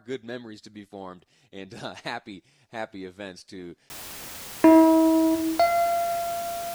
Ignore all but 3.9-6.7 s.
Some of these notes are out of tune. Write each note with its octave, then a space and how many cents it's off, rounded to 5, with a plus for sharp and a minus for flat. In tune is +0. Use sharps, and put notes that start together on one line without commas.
E4 -40
F5 -30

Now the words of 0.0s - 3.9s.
good memories to be formed and uh, happy, happy events to